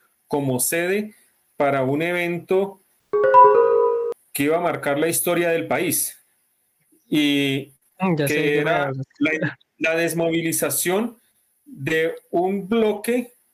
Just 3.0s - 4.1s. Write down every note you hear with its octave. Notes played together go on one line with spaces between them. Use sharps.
G#4
C5
B5
G#4
A#4